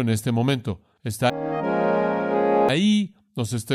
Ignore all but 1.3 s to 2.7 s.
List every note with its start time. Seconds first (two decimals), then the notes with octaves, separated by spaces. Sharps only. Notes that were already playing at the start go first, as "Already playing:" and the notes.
Already playing: D#3 A#3 C#4
1.41 D#4
1.51 D#5
1.59 A#2 F3 G#3 C#4 A#4
2.30 G#4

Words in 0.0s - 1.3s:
en este momento. Está